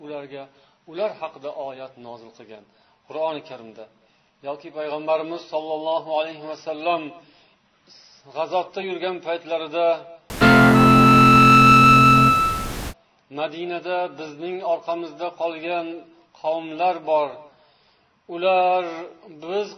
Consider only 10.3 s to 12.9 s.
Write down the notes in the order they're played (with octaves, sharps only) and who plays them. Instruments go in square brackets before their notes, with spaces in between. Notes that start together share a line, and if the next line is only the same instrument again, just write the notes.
[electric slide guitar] C3 A3 [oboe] F5
[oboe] E6